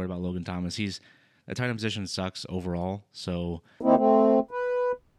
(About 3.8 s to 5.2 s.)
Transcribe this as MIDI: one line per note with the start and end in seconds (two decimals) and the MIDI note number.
3.81 3.95 51
3.81 3.95 58
3.81 3.95 60
3.81 3.95 63
3.81 3.95 64
3.96 4.39 57
3.96 4.39 60
4.51 4.92 71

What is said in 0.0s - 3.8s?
about Logan Thomas. He's the tight end position sucks overall, so